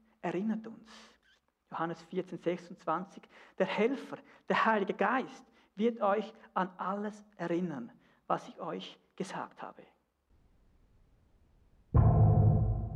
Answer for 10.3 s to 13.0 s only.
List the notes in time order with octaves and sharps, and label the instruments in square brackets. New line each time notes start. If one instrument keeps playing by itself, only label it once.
[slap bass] D#1 G#1 A2 D3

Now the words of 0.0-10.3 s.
erinnert uns. Johannes 14, 26. Der Helfer, der Heilige Geist, wird euch an alles erinnern, was ich euch gesagt habe.